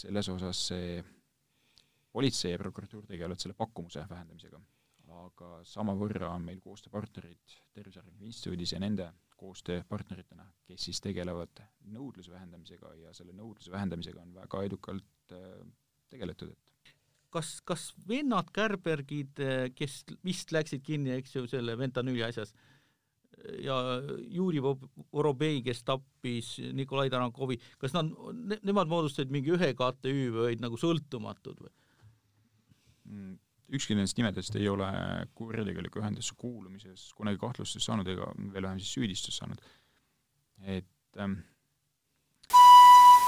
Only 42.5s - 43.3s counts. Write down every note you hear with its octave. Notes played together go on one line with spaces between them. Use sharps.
B5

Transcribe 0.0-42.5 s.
selles osas see politsei ja prokuratuur tegelevad selle pakkumuse vähendamisega. Aga samavõrra on meil koostööpartnerid Tervise Arengu Instituudis ja nende koostööpartneritena, kes siis tegelevad nõudluse vähendamisega ja selle nõudluse vähendamisega on väga edukalt äh, tegeletud, et kas, kas vennad Kärbergid, äh, kes vist läksid kinni, eks ju, selle fentanüüli asjas, ja Juri Vorobei, kes tappis Nikolai Tarankovi, kas nad ne,, nemad moodustasid mingi ühe KTÜ või olid nagu sõltumatud või? Mm, ükski nendest nimedest ei ole kuritegeliku ühendusse kuulumises kunagi kahtlustust saanud ega veel vähem siis süüdistust saanud. et ähm,